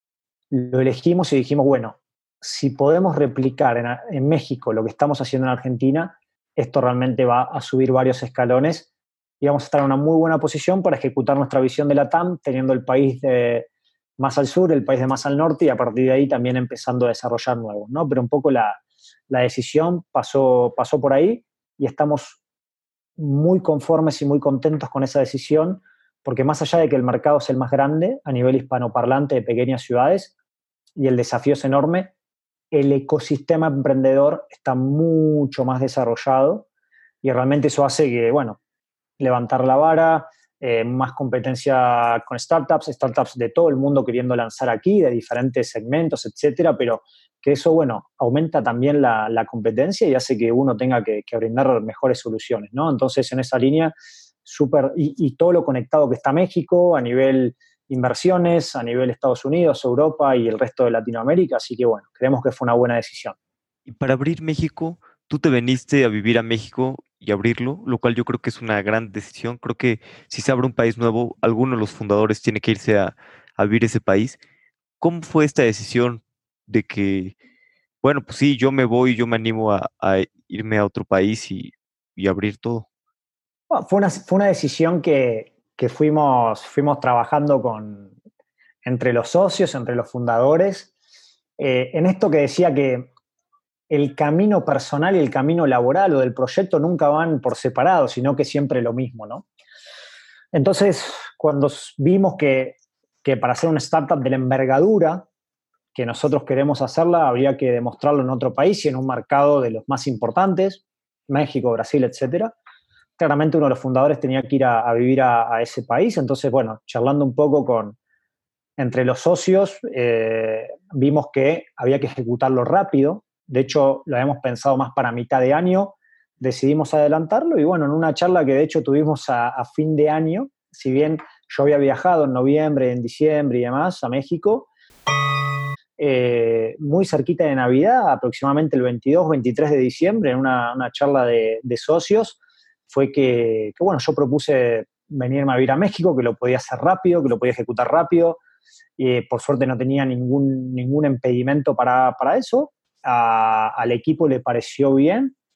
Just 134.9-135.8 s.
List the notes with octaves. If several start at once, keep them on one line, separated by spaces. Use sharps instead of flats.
C#3 A4 D5 C#6 D#6 B6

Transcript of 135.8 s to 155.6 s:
eh, muy cerquita de Navidad, aproximadamente el 22, 23 de diciembre, en una, charla de, socios, fue que, bueno, yo propuse venirme a vivir a México, que lo podía hacer rápido, que lo podía ejecutar rápido, y por suerte no tenía ningún, ningún impedimento para, para eso, al equipo le pareció bien